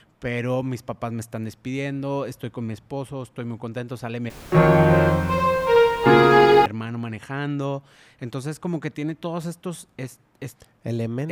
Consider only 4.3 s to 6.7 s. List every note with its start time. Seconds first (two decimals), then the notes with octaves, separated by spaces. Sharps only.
4.52 F2 D#3 F#3 C#5
4.91 C5
5.29 C5
5.67 A#4
6.05 C#3 F#3 A#3 F4 G#4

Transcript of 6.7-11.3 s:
hermano manejando. Entonces, como que tiene todos estos elementos.